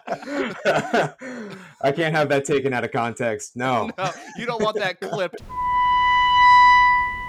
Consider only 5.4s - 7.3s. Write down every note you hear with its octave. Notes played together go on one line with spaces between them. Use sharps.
B5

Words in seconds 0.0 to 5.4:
I can't have that taken out of context. No. No, you don't want that clipped.